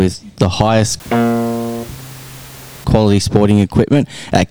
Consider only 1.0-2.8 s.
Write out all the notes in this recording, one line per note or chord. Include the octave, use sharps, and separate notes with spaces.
G2
A#2
C3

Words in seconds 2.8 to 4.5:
quality sporting equipment at